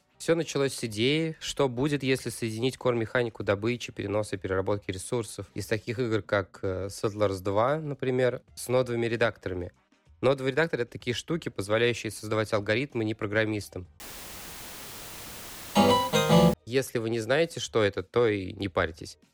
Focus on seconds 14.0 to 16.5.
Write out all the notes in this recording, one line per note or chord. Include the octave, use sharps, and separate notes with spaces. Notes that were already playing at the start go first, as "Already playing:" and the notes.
E2 G2 E3 C#4 A#5
C4 B5
D#3 A#4 C5 D#6
D2 E3 F3 D4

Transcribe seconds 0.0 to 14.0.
Все началось с идеи, что будет, если соединить кор-механику добычи, переноса и переработки ресурсов из таких игр, как э, Settlers 2, например, с нодовыми редакторами. Нодовый редактор— это такие штуки, позволяющие создавать алгоритмы не программистам.